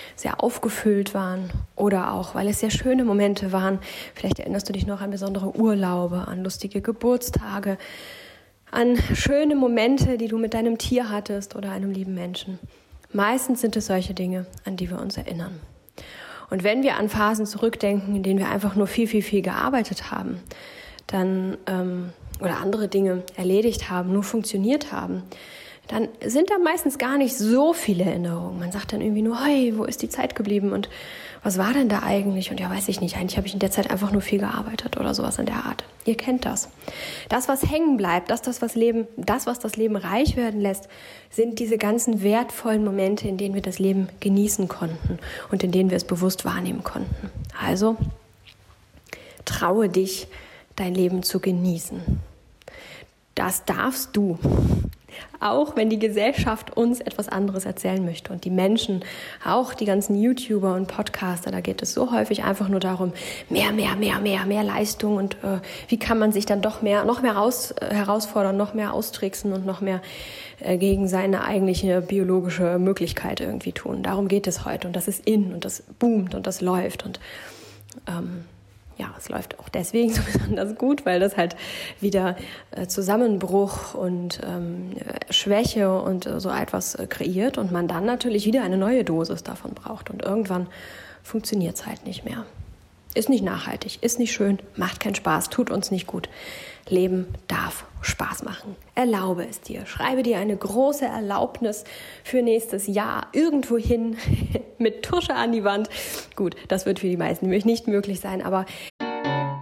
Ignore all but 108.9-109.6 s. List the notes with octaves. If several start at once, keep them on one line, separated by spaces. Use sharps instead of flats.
A#3 D4 F#4
C#3 D4 F#4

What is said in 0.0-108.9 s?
sehr aufgefüllt waren oder auch, weil es sehr schöne Momente waren. Vielleicht erinnerst du dich noch an besondere Urlaube, an lustige Geburtstage, an schöne Momente, die du mit deinem Tier hattest oder einem lieben Menschen. Meistens sind es solche Dinge, an die wir uns erinnern. Und wenn wir an Phasen zurückdenken, in denen wir einfach nur viel, viel, viel gearbeitet haben, dann ähm, oder andere Dinge erledigt haben, nur funktioniert haben, dann sind da meistens gar nicht so viele Erinnerungen. Man sagt dann irgendwie nur, hey, wo ist die Zeit geblieben und was war denn da eigentlich? Und ja, weiß ich nicht. Eigentlich habe ich in der Zeit einfach nur viel gearbeitet oder sowas in der Art. Ihr kennt das. Das, was hängen bleibt, das, das, was Leben, das, was das Leben reich werden lässt, sind diese ganzen wertvollen Momente, in denen wir das Leben genießen konnten und in denen wir es bewusst wahrnehmen konnten. Also, traue dich, dein Leben zu genießen. Das darfst du. Auch wenn die Gesellschaft uns etwas anderes erzählen möchte und die Menschen, auch die ganzen YouTuber und Podcaster, da geht es so häufig einfach nur darum, mehr, mehr, mehr, mehr, mehr Leistung und äh, wie kann man sich dann doch mehr, noch mehr raus, äh, herausfordern, noch mehr austricksen und noch mehr äh, gegen seine eigentliche biologische Möglichkeit irgendwie tun. Darum geht es heute und das ist in und das boomt und das läuft und ähm, ja, es läuft auch deswegen so besonders gut, weil das halt wieder äh, Zusammenbruch und ähm, Schwäche und äh, so etwas äh, kreiert und man dann natürlich wieder eine neue Dosis davon braucht und irgendwann funktioniert es halt nicht mehr. Ist nicht nachhaltig, ist nicht schön, macht keinen Spaß, tut uns nicht gut. Leben darf Spaß machen. Erlaube es dir. Schreibe dir eine große Erlaubnis für nächstes Jahr irgendwo hin mit Tusche an die Wand. Gut, das wird für die meisten nicht möglich sein, aber